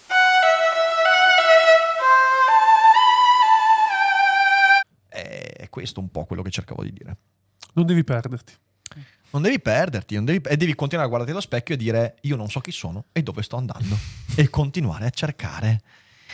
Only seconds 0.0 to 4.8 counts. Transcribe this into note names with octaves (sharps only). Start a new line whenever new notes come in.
F#5
E5
E5
F#5
E5
C5
A5
B5
A5
G5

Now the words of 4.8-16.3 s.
È questo un po' quello che cercavo di dire. Non devi perderti. Non devi perderti, non devi- e devi continuare a guardarti allo specchio e dire io non so chi sono e dove sto andando e continuare a cercare.